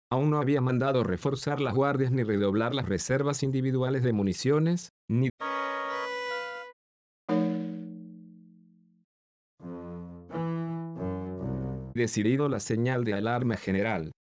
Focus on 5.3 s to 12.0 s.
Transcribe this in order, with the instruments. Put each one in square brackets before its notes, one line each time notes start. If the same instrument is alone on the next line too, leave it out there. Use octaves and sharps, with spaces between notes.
[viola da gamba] C#4 B4 [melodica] A#4 C#5 D#5
[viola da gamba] B4
[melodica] F5
[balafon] F3 A3 D#4 A#4 C#5
[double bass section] F2
E3
F#2
C2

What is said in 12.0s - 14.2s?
decidido la señal de alarma general.